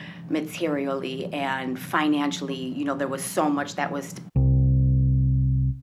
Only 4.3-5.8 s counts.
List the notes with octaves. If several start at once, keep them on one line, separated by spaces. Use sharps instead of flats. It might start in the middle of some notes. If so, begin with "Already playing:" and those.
C2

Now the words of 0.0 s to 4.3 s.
materially and financially, you know, there was so much that was